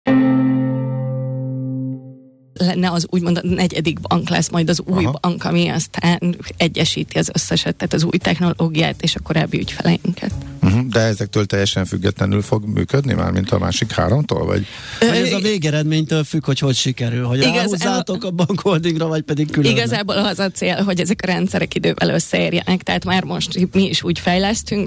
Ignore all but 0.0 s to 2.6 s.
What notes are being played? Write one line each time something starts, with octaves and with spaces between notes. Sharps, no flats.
C3 A3 C4